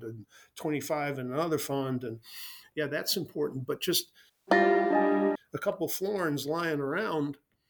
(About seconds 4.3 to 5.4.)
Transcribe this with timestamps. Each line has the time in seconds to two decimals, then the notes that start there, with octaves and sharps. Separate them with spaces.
4.51 G3 E4 F4 G4 A6 A#6
4.90 G3 D4 D#5 G#5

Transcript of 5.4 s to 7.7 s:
a couple florins lying around,